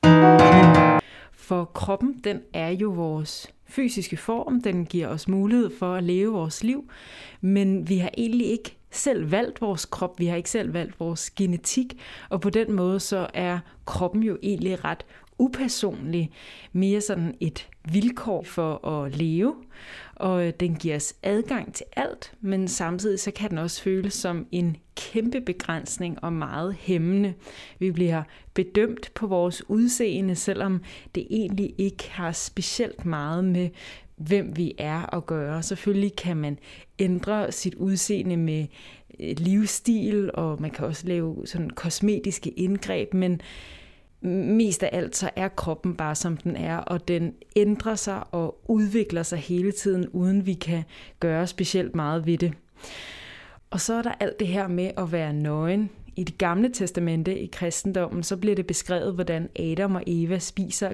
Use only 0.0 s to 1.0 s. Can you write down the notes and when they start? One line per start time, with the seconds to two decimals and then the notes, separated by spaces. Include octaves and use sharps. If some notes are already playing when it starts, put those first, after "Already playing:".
0.03 E3 D#4
0.22 F#4
0.39 A#2 E3
0.52 F#3 D#4
0.63 E3
0.74 A#2 D#3